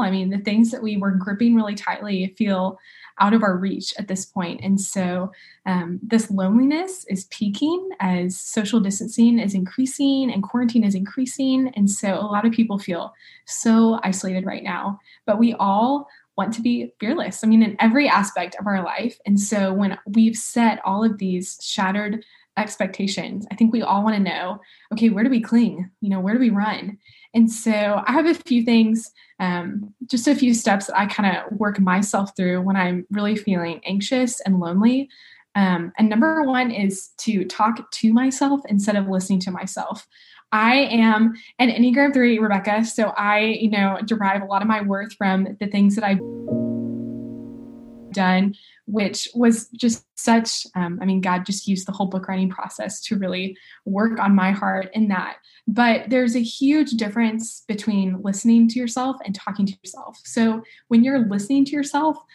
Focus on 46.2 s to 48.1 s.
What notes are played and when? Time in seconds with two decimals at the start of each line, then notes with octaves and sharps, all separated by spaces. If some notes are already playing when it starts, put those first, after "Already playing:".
Already playing: A#2 A#3 C#4 A#4
46.47 A#2 A#3 C#4 D#5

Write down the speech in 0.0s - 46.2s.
I mean, the things that we were gripping really tightly feel out of our reach at this point. And so um, this loneliness is peaking as social distancing is increasing and quarantine is increasing. And so a lot of people feel so isolated right now. But we all want to be fearless. I mean, in every aspect of our life. And so when we've set all of these shattered expectations, I think we all want to know okay, where do we cling? You know, where do we run? And so I have a few things, um, just a few steps that I kind of work myself through when I'm really feeling anxious and lonely. Um, and number one is to talk to myself instead of listening to myself. I am an Enneagram 3 Rebecca. So I, you know, derive a lot of my worth from the things that I've